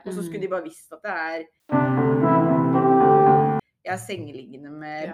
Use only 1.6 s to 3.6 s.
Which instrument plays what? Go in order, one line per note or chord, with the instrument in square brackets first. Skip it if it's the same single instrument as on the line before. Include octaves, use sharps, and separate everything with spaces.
[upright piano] C3 [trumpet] D4
[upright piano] D2
[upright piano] E3 [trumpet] E4
[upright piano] C3
[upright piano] C4 [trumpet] G4
[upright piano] D2
D2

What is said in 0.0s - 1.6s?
Og så Mm. skulle de bare visst at det er